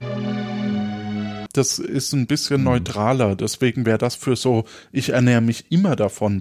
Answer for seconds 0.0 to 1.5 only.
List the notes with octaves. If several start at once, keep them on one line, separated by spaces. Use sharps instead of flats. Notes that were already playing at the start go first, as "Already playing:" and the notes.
Already playing: B2 G#3 D5
F#5
G#2 G#3
E5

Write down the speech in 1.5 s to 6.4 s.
Das ist ein bisschen neutraler, deswegen wäre das für so, ich ernähre mich immer davon